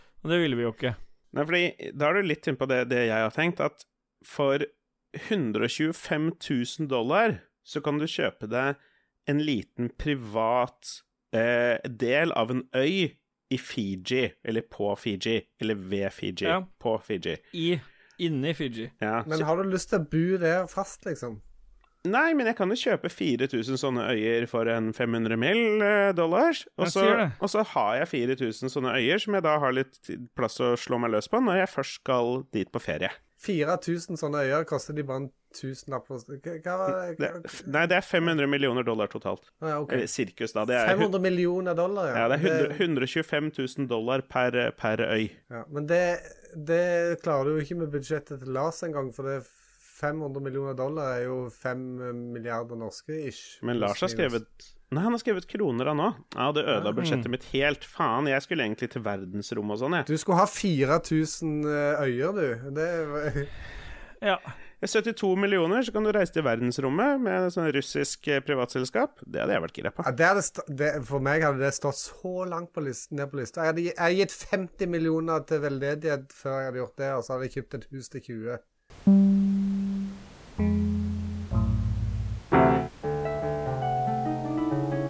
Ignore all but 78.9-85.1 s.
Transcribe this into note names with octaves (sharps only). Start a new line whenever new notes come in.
G3
F2 G#3
A#1 F#2 A2
D2 C3 E3
D2
E5
D2
C3
F#5
A3
D#4
D4
E4
C#3
C#4